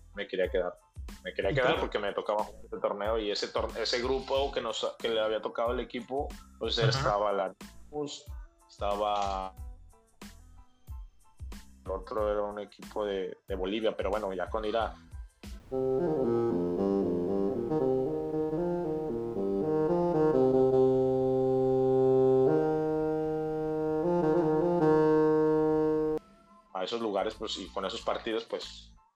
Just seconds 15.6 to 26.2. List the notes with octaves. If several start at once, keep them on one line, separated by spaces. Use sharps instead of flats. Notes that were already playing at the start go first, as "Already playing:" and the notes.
C3
F3
D#3
C3
A#2
F2
G2
F2
G2
C3
A#2
D#3
C3
D#3
D#3
D#3
F3
D#3
A#2
G2
D#3
F3
D#3
C3
C3
C3
D#3
F3
D#3
F3
D#3
F3
D#3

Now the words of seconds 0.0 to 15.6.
me quería quedar. Me quería quedar porque me tocaba este torneo y ese, ese grupo que, nos, que le había tocado el equipo, pues estaba la estaba otro era un equipo de, Bolivia, pero bueno, ya con ir a,